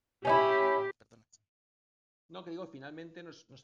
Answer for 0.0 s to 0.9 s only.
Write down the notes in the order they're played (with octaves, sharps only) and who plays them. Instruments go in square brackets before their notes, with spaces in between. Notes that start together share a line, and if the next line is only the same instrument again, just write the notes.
[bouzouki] C#4 D#4 E4 [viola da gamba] G4